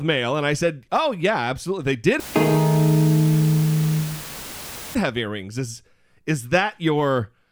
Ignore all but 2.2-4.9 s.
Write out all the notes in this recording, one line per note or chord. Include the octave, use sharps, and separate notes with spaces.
D#3 A3 D#4 G#4